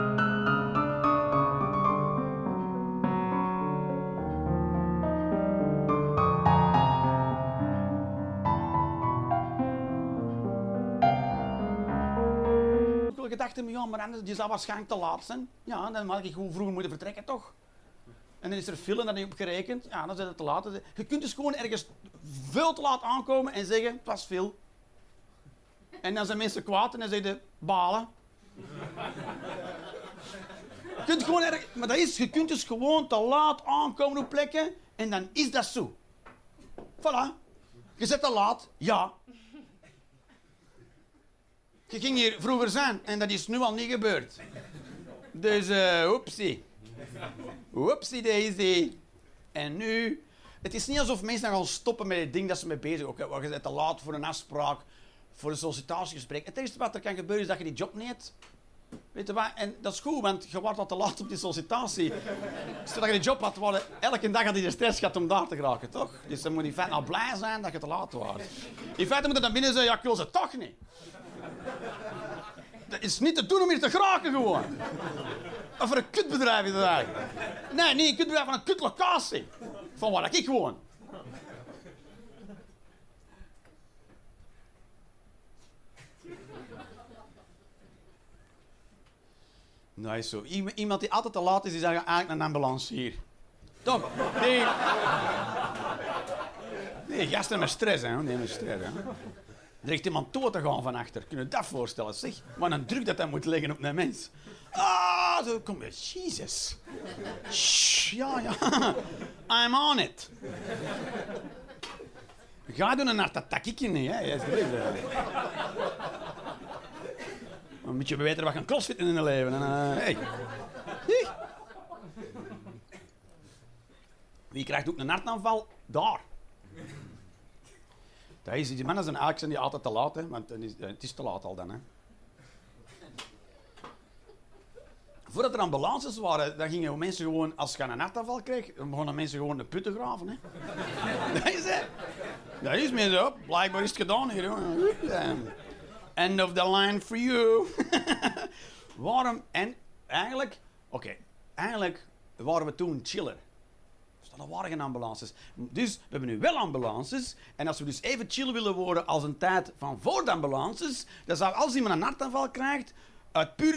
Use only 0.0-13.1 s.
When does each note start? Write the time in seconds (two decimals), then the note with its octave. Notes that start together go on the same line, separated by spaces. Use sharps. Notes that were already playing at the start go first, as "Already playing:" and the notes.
Already playing: C3 G#3 D#6 F6
0.18 G#3 E6 F#6
0.46 C#3 D#6 F6
0.75 D4 D6 E6
1.04 D4 C#6 D#6
1.32 C#3 C#6 D#6
1.61 G3 D6
1.73 C#6
1.84 D3 C6 D6
2.18 C4
2.46 F#3
2.75 B3
3.04 F#3
3.32 C#4 B5 C#6
3.61 D3
3.89 C#4
4.18 D#2
4.46 F3
4.74 F3
5.03 D#4
5.32 G3
5.60 D3
5.88 D3 C6 D6
6.17 F2 C#6 D#6
6.46 F2 G#5 A#5
6.74 C3 G#5 A#5
7.03 C3
7.31 C3
7.59 G2
7.89 G2
8.17 G2
8.45 E2 A5 B5
8.74 E2 A5 B5
9.02 B2 B5 C#6
9.31 E3 F5 G5
9.59 C4
9.88 E3
10.17 A#2
10.44 G3
10.74 B3
11.02 C3 F5 G5
11.31 C2
11.59 G#3
11.88 C#2
12.16 A#3
12.45 A#3
12.73 B3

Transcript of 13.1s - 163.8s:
ook wel gedacht hebben, ja, maar anders, die zal waarschijnlijk te laat zijn. Ja, dan had ik gewoon vroeger moeten vertrekken, toch? En dan is er film dat niet op gerekend. Ja, dan zijn het te laat. Je kunt dus gewoon ergens veel te laat aankomen en zeggen, het was veel. En dan zijn mensen kwaad en zeggen balen. Je kunt gewoon maar dat is, je kunt dus gewoon te laat aankomen op plekken en dan is dat zo. Voilà. Je zit te laat, ja. Je ging hier vroeger zijn en dat is nu al niet gebeurd. Dus, uh, oepsie. Oepsie daisy. En nu... Het is niet alsof mensen gaan stoppen met het ding dat ze mee bezig zijn. Je bent te laat voor een afspraak, voor een sollicitatiegesprek. Het eerste wat er kan gebeuren is dat je die job niet. Weet je wat? En dat is goed, want je wordt al te laat op die sollicitatie. Stel dat je die job had, worden, elke dag had je de stress gehad om daar te geraken, toch? Dus dan moet je feite al blij zijn dat je te laat was. In feite moet je dan binnen zeggen, ja, ik wil ze toch niet. Dat is niet te doen om hier te geraken gewoon. Of voor een kutbedrijf is dat eigenlijk. Nee, niet een kutbedrijf, van een kutlocatie. Van waar ik gewoon. Nou, zo. Iemand die altijd te laat is, die zegt eigenlijk een ambulance hier. Toch? Nee. Nee, gasten met stress, hè. Nee, met stress, hè. Er ligt iemand toe te gaan van achter. Kun je dat voorstellen, zeg? Wat een druk dat dat moet leggen op een mens. Ah, zo kom je. Jezus. ja, ja. I'm on it. Ga doen een niet, hè. Dan moet je weten wat gaan crossfitten in het leven. En, hey. Wie krijgt ook een hartaanval? Daar. Dat is, die mannen zijn eigenlijk zijn die altijd te laat, want het is te laat al dan. Hè. Voordat er ambulances waren, dan gingen mensen gewoon, als je een hartaanval kreeg, dan begonnen mensen gewoon de putten graven. Hè. dat is het. Dat is meer zo. Blijkbaar is het gedaan hier. End of the line for you. Waarom? En eigenlijk, oké, eigenlijk waren we toen chiller. Dus waren geen ambulances. Dus we hebben nu wel ambulances. En als we dus even chill willen worden als een tijd van voor de ambulances, dan zou als iemand een hartaanval krijgt, uit pure